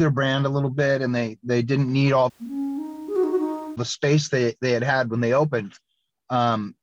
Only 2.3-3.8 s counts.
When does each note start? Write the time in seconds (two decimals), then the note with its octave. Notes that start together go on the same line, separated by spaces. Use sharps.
2.40 A#3
2.47 C#4
2.78 D#4
3.08 G#4
3.16 F#4
3.24 D#4
3.31 F#4
3.39 D#4